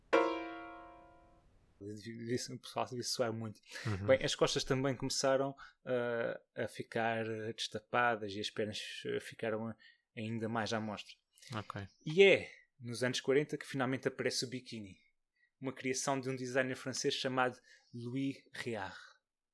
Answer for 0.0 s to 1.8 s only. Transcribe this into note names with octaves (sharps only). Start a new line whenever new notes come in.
E4 F4 A#4 C5 C#5 F5